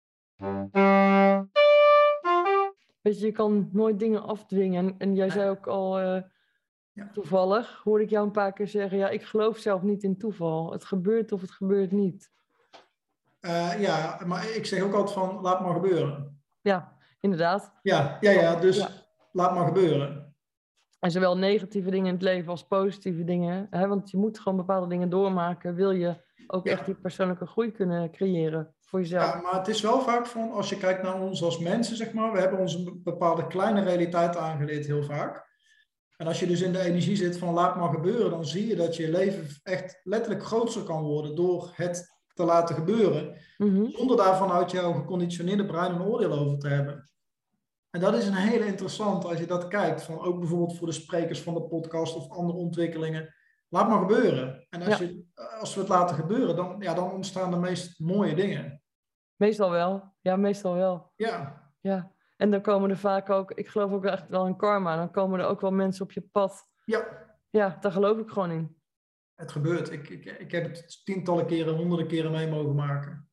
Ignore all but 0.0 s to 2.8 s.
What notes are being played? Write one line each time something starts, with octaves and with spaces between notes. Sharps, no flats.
G2
G3
D5
F4
G4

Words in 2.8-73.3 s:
Weet je, je kan nooit dingen afdwingen. En, en jij zei ook al... Uh, Toevallig hoorde ik jou een paar keer zeggen: Ja, ik geloof zelf niet in toeval. Het gebeurt of het gebeurt niet. Uh, ja, maar ik zeg ook altijd van: laat maar gebeuren. Ja, inderdaad. Ja, ja, ja dus ja. laat maar gebeuren. En zowel negatieve dingen in het leven als positieve dingen. Hè? Want je moet gewoon bepaalde dingen doormaken. Wil je ook ja. echt die persoonlijke groei kunnen creëren voor jezelf. Ja, maar het is wel vaak van, als je kijkt naar ons als mensen, zeg maar, we hebben ons een bepaalde kleine realiteit aangeleerd heel vaak. En als je dus in de energie zit van laat maar gebeuren, dan zie je dat je leven echt letterlijk groter kan worden door het te laten gebeuren. Mm -hmm. Zonder daar vanuit jouw geconditioneerde brein een oordeel over te hebben. En dat is een hele interessante als je dat kijkt. Van ook bijvoorbeeld voor de sprekers van de podcast of andere ontwikkelingen. Laat maar gebeuren. En als, Ja. je, als we het laten gebeuren, dan, ja, dan ontstaan de meest mooie dingen. Meestal wel. Ja, meestal wel. Ja, Ja. En dan komen er vaak ook, ik geloof ook echt wel in karma, dan komen er ook wel mensen op je pad. ja Ja, daar geloof ik gewoon in. het gebeurt. Ik, ik, ik heb het tientallen keren, honderden keren mee mogen maken.